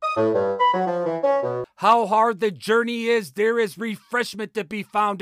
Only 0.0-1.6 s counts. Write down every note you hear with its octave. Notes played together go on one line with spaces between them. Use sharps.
D#6
A2
G2
B5
F#3
F3
E3
C#4
B2